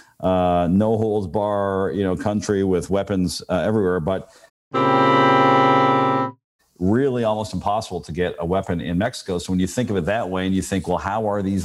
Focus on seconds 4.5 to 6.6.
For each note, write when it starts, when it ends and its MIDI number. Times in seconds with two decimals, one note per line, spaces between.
4.74 6.26 46
4.74 6.26 49
4.74 6.26 60
4.74 6.26 67
4.74 6.26 83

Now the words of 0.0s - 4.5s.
uh, no holds bar, you know, country with weapons uh, everywhere, but